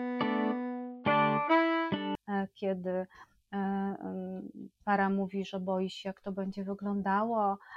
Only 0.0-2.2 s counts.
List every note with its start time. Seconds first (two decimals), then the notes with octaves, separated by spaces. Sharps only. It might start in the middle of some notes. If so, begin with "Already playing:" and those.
Already playing: B3
0.21 A3 D4 A4 D5
1.06 D3 A3 D4 G4 D5
1.49 E4
1.92 G3 D4 A4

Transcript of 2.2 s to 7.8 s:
kiedy para mówi, że boi się, jak to będzie wyglądało,